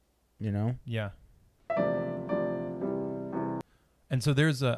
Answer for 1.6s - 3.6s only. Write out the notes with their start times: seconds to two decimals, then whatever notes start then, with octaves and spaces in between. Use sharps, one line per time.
1.70 E5
1.76 E1 D2 C3 F3 D5
2.29 E1 D2 C3 F3 D5
2.81 E2 C3 G3
3.33 E2 C3 G3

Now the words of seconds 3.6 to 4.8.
and so there's a.